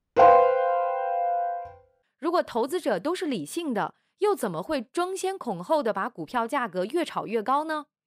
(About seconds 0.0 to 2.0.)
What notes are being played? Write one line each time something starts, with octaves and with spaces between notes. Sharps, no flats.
B4 C5 F5 G5 C6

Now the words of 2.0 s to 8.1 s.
如果投资者都是理性的，又怎么会争先恐后的把股票价格越炒越高呢？